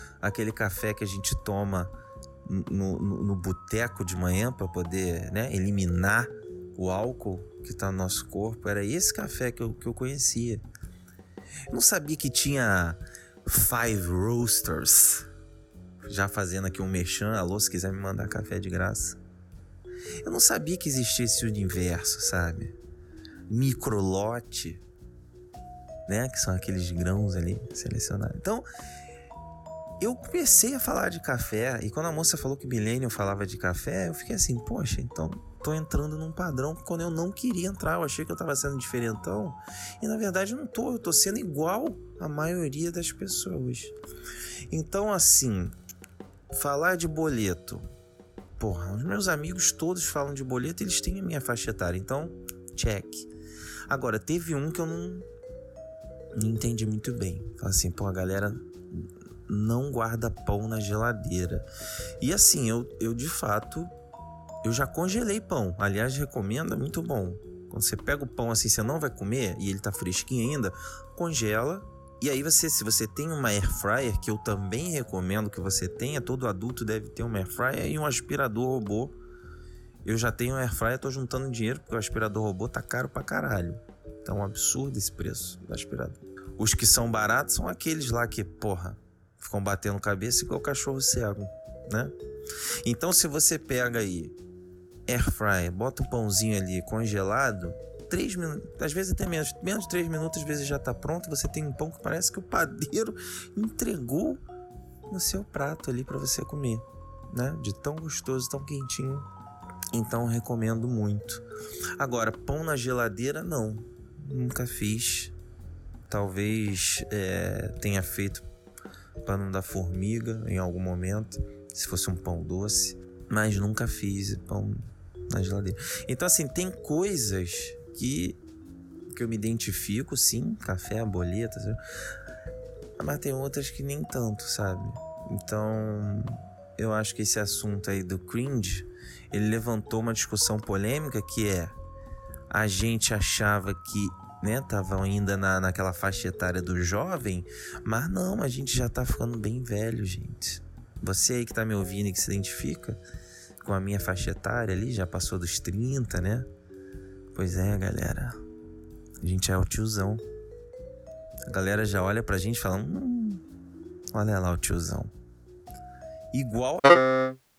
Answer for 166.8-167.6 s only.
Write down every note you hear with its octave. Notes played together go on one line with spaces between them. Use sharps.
C#3
F3
C3